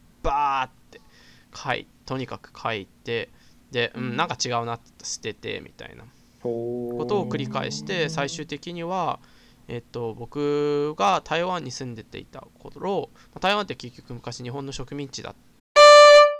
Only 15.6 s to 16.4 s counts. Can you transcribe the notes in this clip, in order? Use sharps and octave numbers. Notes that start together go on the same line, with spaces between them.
D5